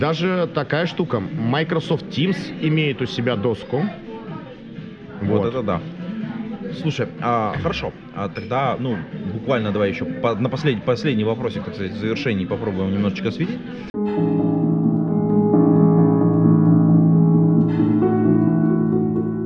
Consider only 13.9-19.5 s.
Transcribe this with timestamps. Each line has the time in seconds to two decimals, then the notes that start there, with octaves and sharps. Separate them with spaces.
13.94 G#3
14.17 A1
14.39 A1
14.62 A2
14.84 A2
15.07 G#3
15.29 G#3
15.53 A1
15.75 G#3
15.98 A1
16.21 A1
16.44 A2
16.66 A1
16.88 A1
17.11 G#3
17.34 A2
17.56 A2
17.79 A2
18.02 F#4
18.25 E3
18.47 A2
18.70 F#4
18.92 F#4
19.16 F#4